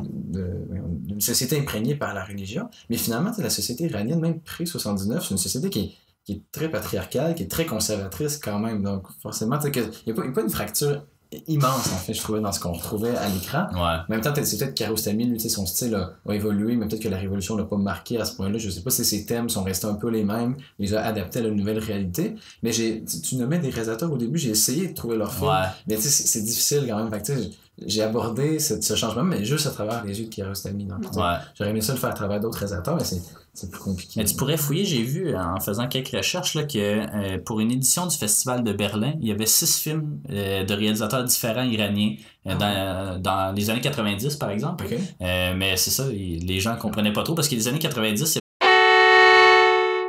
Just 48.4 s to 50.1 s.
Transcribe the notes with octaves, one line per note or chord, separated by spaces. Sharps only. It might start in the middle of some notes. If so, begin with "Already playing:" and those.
F#4 A4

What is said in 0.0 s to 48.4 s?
d'une société imprégnée par la religion. Mais finalement, sais, la société iranienne, même pré-79, c'est une société qui est, très patriarcale, qui est très conservatrice quand même. Donc, forcément, il n'y a pas une fracture immense, en fait, je trouvais, dans ce qu'on retrouvait à l'écran. Ouais. En même temps, peut-être, c'est peut-être Kiarostami, lui, tu sais, son style a, a évolué, mais peut-être que la révolution l'a pas marqué à ce point-là. Je sais pas si ses thèmes sont restés un peu les mêmes, les a adaptés à la nouvelle réalité. Mais j'ai, tu, tu nommais des réalisateurs au début, j'ai essayé de trouver leur film. Ouais. Mais tu sais, c'est difficile quand même. Fait que, j'ai abordé ce, ce changement, mais juste à travers les yeux de Kiarostami. Donc, Ouais. J'aurais aimé ça le faire à travers d'autres réalisateurs, mais c'est, plus compliqué. Mais tu pourrais fouiller, j'ai vu en faisant quelques recherches là, que euh, pour une édition du Festival de Berlin, il y avait six films euh, de réalisateurs différents iraniens dans, dans les années 90 par exemple. Euh, mais c'est ça, les gens comprenaient pas trop parce que les années 90 c'est